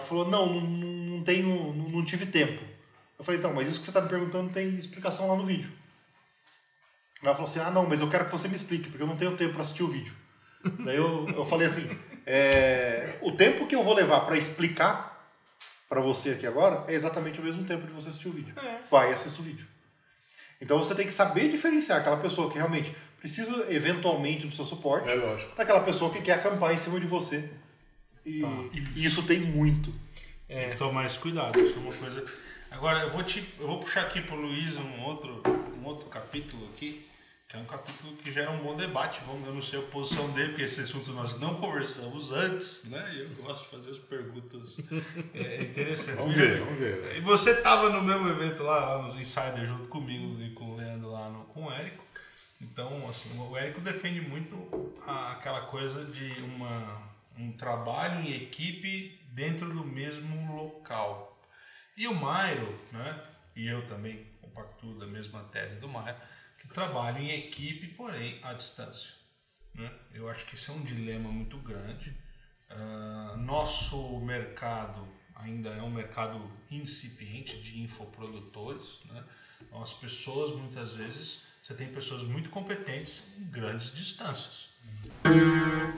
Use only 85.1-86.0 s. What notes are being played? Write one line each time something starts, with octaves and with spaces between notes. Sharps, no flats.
D#3 E3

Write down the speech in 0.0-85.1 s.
falou, não, não, não tenho, não, não tive tempo. Eu falei, então, mas isso que você está me perguntando tem explicação lá no vídeo. Ela falou assim, ah não, mas eu quero que você me explique, porque eu não tenho tempo para assistir o vídeo. Daí eu, eu falei assim, é, o tempo que eu vou levar para explicar para você aqui agora é exatamente o mesmo tempo de você assistir o vídeo. Vai e assista o vídeo. Então você tem que saber diferenciar aquela pessoa que realmente precisa eventualmente do seu suporte É lógico. daquela pessoa que quer acampar em cima de você. E, e isso tem muito. Tem que tomar esse cuidado, isso é uma coisa. Agora eu vou te, eu vou puxar aqui pro Luiz um outro, um outro capítulo aqui, que é um capítulo que gera um bom debate. Vamos, eu não sei a posição dele, porque esse assunto nós não conversamos antes, né? E eu gosto de fazer as perguntas é, interessantes. Vamos ver, vamos ver. E você estava no mesmo evento lá, lá no Insider, junto comigo e com o Leandro lá no, com o Érico. Então, assim, o Érico defende muito a- aquela coisa de uma, um trabalho em equipe dentro do mesmo local. E o Mairo, né, e eu também compactuo da mesma tese do Mairo, que trabalham em equipe, porém à distância. né? Eu acho que esse é um dilema muito grande. Ah, nosso mercado ainda é um mercado incipiente de infoprodutores. Né? Então, as pessoas, muitas vezes, você tem pessoas muito competentes em grandes distâncias.